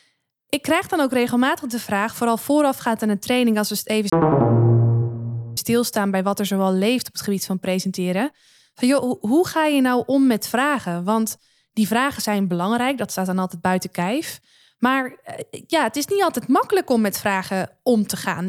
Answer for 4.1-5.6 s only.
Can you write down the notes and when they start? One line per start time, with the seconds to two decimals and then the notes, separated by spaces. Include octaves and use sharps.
4.12 E3
4.22 D#3
4.32 C#3
4.41 A#2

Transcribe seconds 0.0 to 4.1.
Ik krijg dan ook regelmatig de vraag, vooral voorafgaand aan een training, als we even